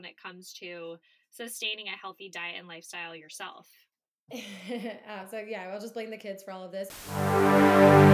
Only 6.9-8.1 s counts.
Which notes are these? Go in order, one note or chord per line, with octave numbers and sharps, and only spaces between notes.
G2 D3 G3